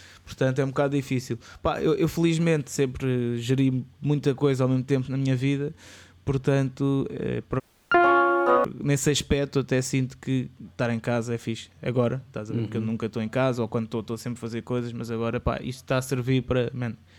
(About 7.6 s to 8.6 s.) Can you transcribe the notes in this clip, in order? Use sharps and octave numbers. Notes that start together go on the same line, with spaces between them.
F4 F6
C#4 C#5 G#5
B3 C#4 D#5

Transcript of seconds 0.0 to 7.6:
Portanto, é um bocado difícil. Pá, eu, eu felizmente sempre geri muita coisa ao mesmo tempo na minha vida Portanto, é,